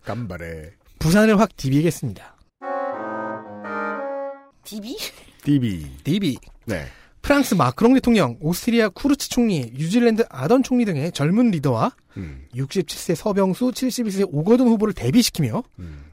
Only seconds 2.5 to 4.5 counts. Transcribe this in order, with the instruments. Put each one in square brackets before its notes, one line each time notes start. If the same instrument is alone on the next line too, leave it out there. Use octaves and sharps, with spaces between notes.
[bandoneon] C4 C#4 F#4
A2 C3 D#4
G#2
G#3 D4 D#4 A#4 D5 D#5
C#4